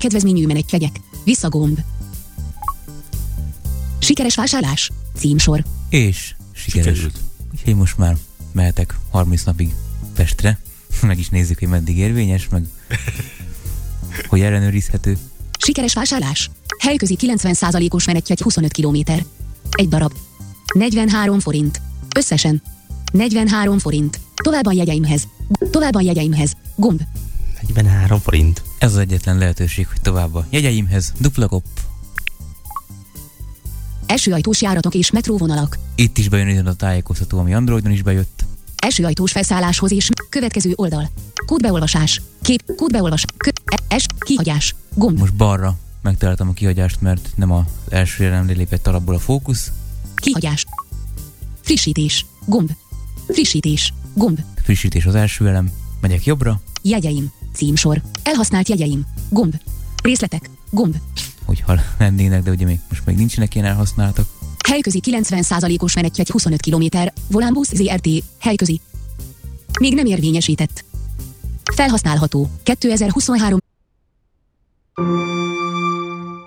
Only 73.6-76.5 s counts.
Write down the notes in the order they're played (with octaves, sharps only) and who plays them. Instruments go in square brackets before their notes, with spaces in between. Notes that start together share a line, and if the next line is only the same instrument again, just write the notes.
[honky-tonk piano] F3 [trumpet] D6